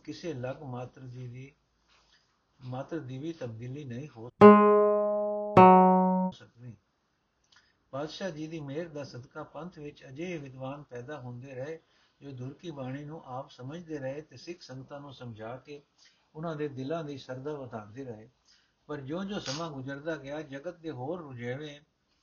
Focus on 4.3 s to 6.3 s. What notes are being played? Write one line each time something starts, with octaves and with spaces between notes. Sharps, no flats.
G#3
F#3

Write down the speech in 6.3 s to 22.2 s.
ਸਕਦੀ। ਪਾਤਸ਼ਾਹ ਜੀ ਦੀ ਮਿਹਰ ਦਾ ਸਦਕਾ ਪੰਥ ਵਿੱਚ ਅਜੇ ਵਿਦਵਾਨ ਪੈਦਾ ਹੁੰਦੇ ਰਹੇ, ਜੋ ਦੁਰ ਕੀ ਬਾਣੀ ਨੂੰ ਆਪ ਸਮਝਦੇ ਰਹੇ ਤੇ ਸਿੱਖ ਸੰਗਤਾਂ ਨੂੰ ਸਮਝਾ ਕੇ ਉਹਨਾਂ ਦੇ ਦਿਲਾਂ ਦੀ ਸਰਦਾ ਵਧਾਉਂਦੇ ਰਹੇ। ਪਰ ਜਿਉਂ-ਜਿਉਂ ਸਮਾਂ ਗੁਜ਼ਰਦਾ ਗਿਆ, ਜਗਤ ਦੇ ਹੋਰ ਰੁਝੇਵੇਂ